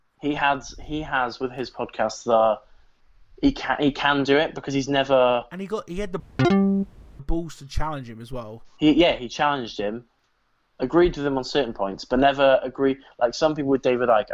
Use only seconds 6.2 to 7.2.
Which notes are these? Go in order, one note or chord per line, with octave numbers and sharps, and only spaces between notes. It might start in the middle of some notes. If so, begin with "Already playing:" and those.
C3
F4
G3